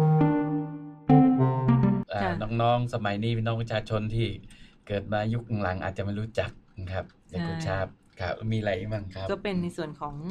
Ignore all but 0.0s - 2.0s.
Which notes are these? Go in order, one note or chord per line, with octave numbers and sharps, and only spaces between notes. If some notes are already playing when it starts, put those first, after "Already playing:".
Already playing: D#3
D4
D3 C4
C3
A#3
G3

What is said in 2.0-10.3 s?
อ่าค่ะน้องๆสมัยนี้พี่น้องประชาชนที่เกิดมายุคหลังอาจจะไม่รู้จักนะครับเหล็กกุดชาร์ปครับมีอะไรอีกบ้างครับ ก็เป็นในส่วนของ